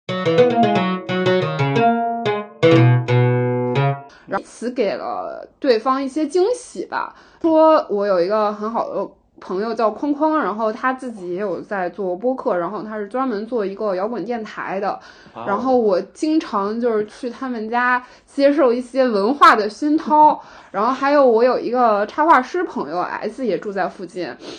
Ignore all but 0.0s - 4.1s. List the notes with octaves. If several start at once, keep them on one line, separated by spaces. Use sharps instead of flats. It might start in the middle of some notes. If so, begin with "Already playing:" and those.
F#3
E3
B3
A#3
G#3
F#3
F#3
F#3
D#3
C#3
A#3
G#3
E3
C#3
B2
B2
C#3